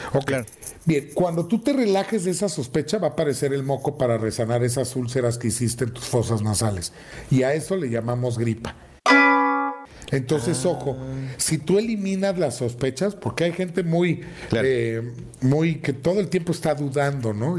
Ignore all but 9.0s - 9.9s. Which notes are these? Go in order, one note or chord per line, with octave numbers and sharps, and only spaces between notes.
C#4 B4 D6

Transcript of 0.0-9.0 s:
Ok. Claro. Bien, cuando tú te relajes de esa sospecha, va a aparecer el moco para resanar esas úlceras que hiciste en tus fosas nasales. Y a eso le llamamos gripa.